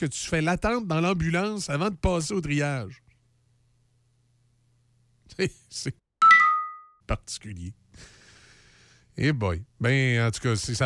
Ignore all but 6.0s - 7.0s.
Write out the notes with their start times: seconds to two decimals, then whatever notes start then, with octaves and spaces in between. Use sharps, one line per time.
6.22 E6
6.31 B6
6.40 D#6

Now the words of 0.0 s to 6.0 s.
que tu fais l'attente dans l'ambulance avant de passer au triage. C'est